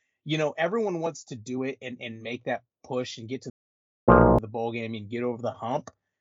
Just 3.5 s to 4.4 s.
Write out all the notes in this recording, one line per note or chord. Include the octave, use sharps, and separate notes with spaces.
B1 A#2 F3 A#3 D#4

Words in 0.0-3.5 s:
you know, everyone wants to do it and, and make that push and get to